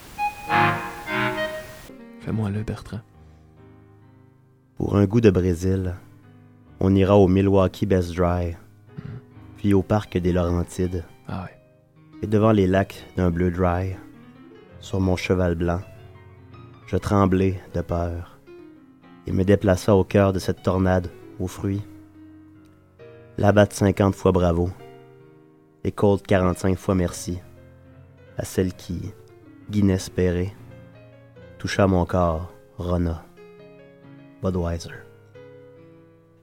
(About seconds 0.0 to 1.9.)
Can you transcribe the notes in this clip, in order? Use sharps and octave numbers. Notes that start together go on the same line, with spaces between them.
G#5
G#2 D#3 F#3 A#3 F4 G#5
B2 G#3 D#4 F5
D#5